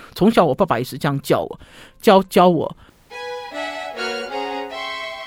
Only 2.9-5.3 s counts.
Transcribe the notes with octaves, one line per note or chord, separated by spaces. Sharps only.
B4 G#5
D4 E5 F#5 G#5
A#3 F#4 B4 C#5 F6 F#6
C#4 G#4 C5 F#5 A#5
E5 G5 C6 C#6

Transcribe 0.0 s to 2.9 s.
从小我爸爸也是这样教我，教教我。